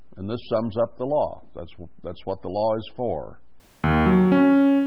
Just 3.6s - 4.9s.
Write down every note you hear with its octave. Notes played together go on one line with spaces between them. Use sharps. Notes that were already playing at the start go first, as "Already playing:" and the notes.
D#2
F#3
C#4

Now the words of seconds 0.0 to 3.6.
and this sums up the law. That's, that's what the law is for,